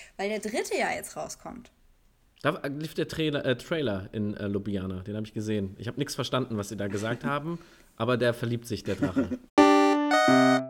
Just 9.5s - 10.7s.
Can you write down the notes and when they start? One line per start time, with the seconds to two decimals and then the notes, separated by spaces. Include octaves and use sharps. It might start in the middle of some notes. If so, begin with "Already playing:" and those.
9.58 D4 G4
10.11 D#5 F#5
10.28 C3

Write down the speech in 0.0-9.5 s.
weil der dritte ja jetzt rauskommt. Da lief der Trailer, äh, Trailer in äh, Ljubljana, den habe ich gesehen. Ich habe nichts verstanden, was sie da gesagt haben, aber der verliebt sich, der Drache.